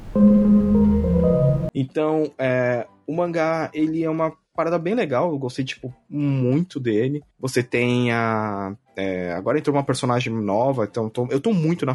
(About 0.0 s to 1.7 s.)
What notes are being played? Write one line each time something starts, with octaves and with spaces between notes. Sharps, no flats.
G#3 C5
G#3
G#3
D#2
D#2 A#4
D#2
F3 C5
B4
F3 D#5
C#3
E3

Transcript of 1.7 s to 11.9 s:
Então, é, o mangá, ele é uma parada bem legal, eu gostei, tipo, muito dele. Você tem a é, agora entrou uma personagem nova, então tô, eu tô muito na